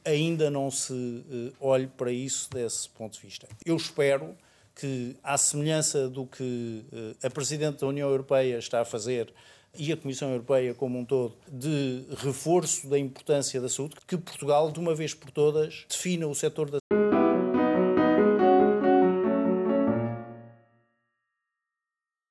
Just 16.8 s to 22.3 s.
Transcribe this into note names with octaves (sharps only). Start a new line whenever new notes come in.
G#3
B3 E4 G4
F#3
B3 D#4
F#3
B3 D#4
G#3
C#4 F#4
G#3
C#4 F#4
F#3
A3 C#4
F#3
A3 C#4
A#2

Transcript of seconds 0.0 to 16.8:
ainda não se olhe para isso desse ponto de vista. Eu espero que, à semelhança do que a Presidente da União Europeia está a fazer e a Comissão Europeia como um todo de reforço da importância da saúde, que Portugal, de uma vez por todas, defina o setor da